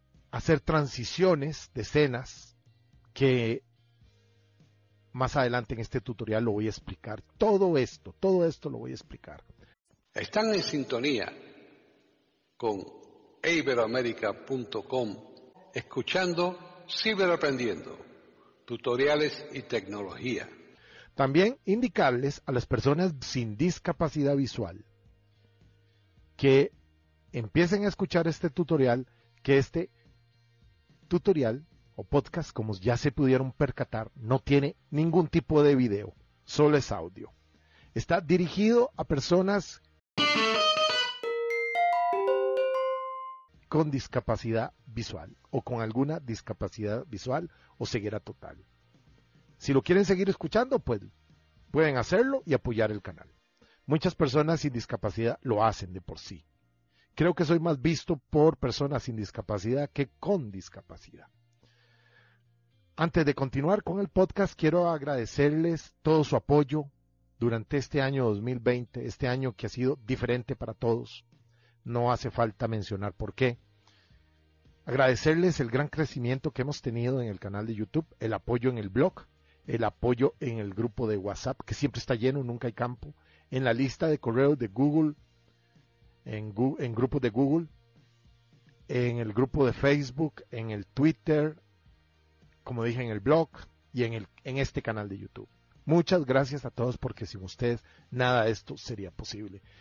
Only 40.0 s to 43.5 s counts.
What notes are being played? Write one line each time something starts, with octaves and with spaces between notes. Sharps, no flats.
D4
A3
D#5
D#5
B4
A#4
C7
F5
B5
G4
C5
C5
C6